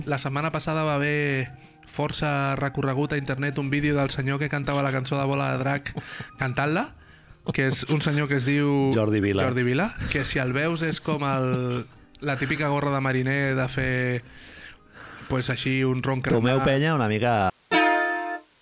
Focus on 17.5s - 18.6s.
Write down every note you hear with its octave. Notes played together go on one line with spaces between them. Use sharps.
D#4 F4 A4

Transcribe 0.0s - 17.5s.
i la setmana passada va haver força recorregut a internet un vídeo del senyor que cantava la cançó de Bola de Drac cantant-la, que és un senyor que es diu... Jordi Vila. Jordi Vila, que si el veus és com el, la típica gorra de mariner de fer pues així un ron Tomeu cremat penya una mica